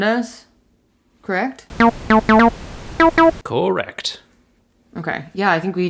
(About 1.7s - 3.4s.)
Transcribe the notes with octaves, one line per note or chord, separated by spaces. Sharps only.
A#3
A3
A3
A#3
E4
E4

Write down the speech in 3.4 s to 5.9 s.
Correct. Okay. Yeah, I think we